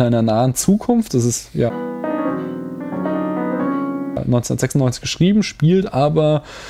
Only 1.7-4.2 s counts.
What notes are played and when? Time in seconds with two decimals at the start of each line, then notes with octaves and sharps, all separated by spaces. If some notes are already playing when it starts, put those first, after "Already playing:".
Already playing: G2 E3 B3
2.04 D#4
2.10 D4
2.18 C#4
2.25 E2 B2 F#3 C4
2.80 D4
2.92 F#2 D3 F3 C#4
3.05 D#4
3.15 D4
3.37 B3
3.51 C4
3.59 G2 D3 F3 C#4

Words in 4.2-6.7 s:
1996 geschrieben, spielt aber